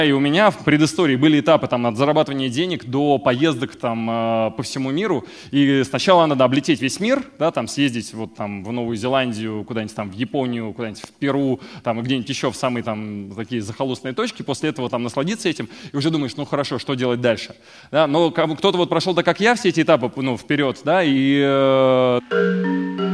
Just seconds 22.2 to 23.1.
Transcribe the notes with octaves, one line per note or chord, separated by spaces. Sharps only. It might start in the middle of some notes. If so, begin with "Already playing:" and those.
Already playing: B3
F#3 G#4 A#4
C#4
F#3 G4